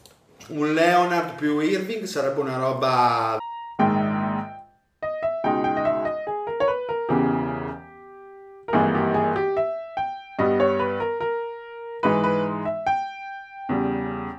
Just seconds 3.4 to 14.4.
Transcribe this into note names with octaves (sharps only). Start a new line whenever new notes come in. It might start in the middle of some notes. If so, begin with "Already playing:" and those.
Already playing: A#5
A#1 G#2 D#3 G#3 G5
D#5
E5
C#2 B2 G#3 D#4 G5
G5
D#5
E5
D#5
G#4
A#4
C#5
B4
A#4
E1 E2 C#3 E3 G4
A#4
G#1 G2 E3 A#3 G#4
G4
G#4
G4
E5
G5
G2 G3 B3 D#5
C#5
B4
A#4
A#4
G#2 E3 G#3 D#4 B4
B4
E5
G5
E2 C#3 G3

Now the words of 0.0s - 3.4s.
un Leonard più Irving sarebbe una roba